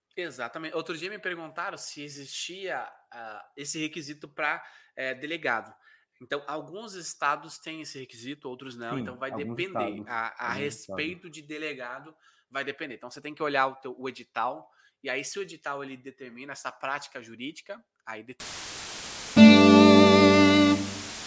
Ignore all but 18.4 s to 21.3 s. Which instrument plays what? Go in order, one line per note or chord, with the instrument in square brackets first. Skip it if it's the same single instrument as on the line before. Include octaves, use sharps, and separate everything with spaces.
[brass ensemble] G2 [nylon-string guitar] A3 [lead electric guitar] D4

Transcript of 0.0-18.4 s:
Exatamente. Outro dia me perguntaram se existia uh, esse requisito para é, delegado. Então, alguns estados têm esse requisito, outros não. Sim, então, vai depender. Estados, a, a respeito estados. de delegado, vai depender. Então, você tem que olhar o, teu, o edital. E aí, se o edital ele determina essa prática jurídica, aí,